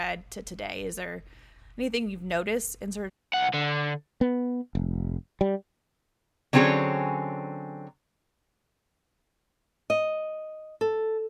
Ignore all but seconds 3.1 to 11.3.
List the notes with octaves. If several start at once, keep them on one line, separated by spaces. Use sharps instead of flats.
C2 F#5
D3
B3
F1
G3
D3 F#3 C4 C#4 G#4 C#5
D#5
A4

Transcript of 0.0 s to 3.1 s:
ed to today is there anything you've noticed in